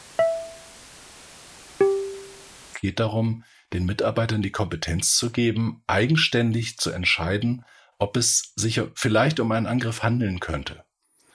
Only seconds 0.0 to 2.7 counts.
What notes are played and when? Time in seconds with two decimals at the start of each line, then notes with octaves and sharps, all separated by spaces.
0.19 E5
1.81 G4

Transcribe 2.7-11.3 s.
geht darum, den Mitarbeitern die Kompetenz zu geben, eigenständig zu entscheiden, ob es sich vielleicht um einen Angriff handeln könnte.